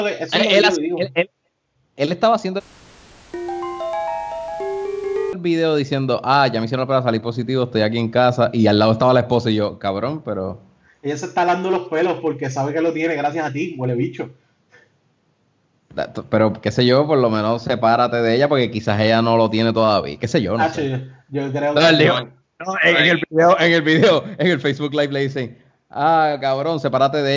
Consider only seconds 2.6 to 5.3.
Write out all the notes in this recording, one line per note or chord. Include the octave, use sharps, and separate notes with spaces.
F4
G5
C6
E5
G#5
A#5
E5
G#5
G4
G#4
G4
A4